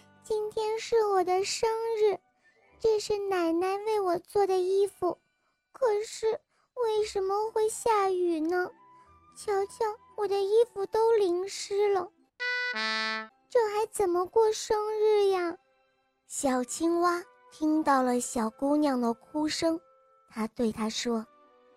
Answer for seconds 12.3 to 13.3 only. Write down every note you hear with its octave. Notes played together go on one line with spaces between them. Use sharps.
B4
A3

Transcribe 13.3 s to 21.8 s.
这还怎么过生日呀？”小青蛙听到了小姑娘的哭声，它对她说